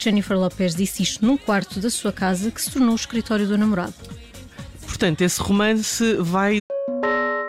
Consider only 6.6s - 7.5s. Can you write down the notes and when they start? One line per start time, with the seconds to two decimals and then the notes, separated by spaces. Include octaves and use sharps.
6.70 C#5
6.88 B3
7.03 G#4 D5 A5 C6 E6 A#6